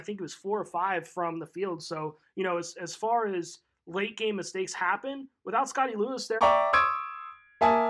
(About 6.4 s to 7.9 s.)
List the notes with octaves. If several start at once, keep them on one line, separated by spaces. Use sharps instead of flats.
D5 E5 G5 A#5 C#6 D6
C6 C#6 D#6 E6 G#6 D7
A#3 E5 G#5 A5 D#6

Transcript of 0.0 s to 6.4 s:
I think it was four or five from the field. So, you know, as, as far as late game mistakes happen, without Scottie Lewis there